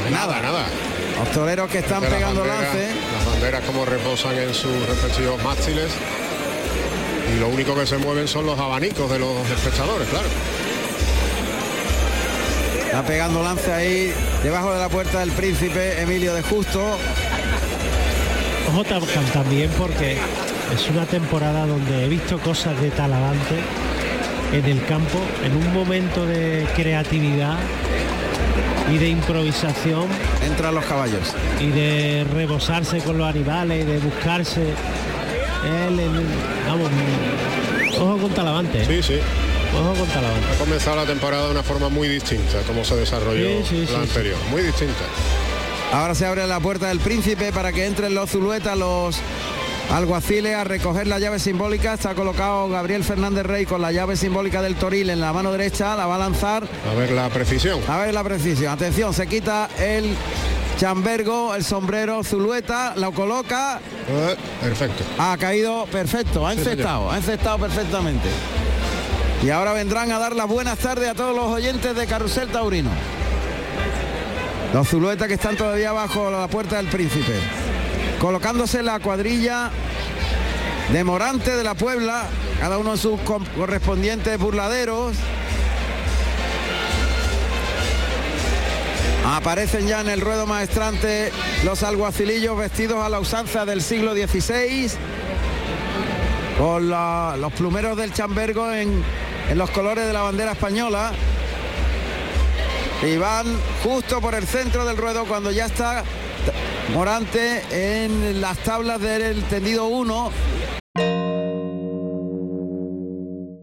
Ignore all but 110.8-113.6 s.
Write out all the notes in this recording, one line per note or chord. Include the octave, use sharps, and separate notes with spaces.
F#2 F3 A#4 D#5